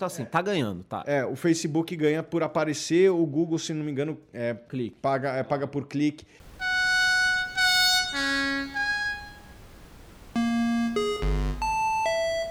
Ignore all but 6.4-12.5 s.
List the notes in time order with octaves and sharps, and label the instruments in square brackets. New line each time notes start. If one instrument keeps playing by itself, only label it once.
[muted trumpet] F#5
F#5
C#4
G#5
[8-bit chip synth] A#3
G#4
G1
A5
E5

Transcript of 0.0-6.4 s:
Então assim, é. tá ganhando, tá? É, o Facebook ganha por aparecer, o Google, se não me engano, é, clique. Paga, é, paga por clique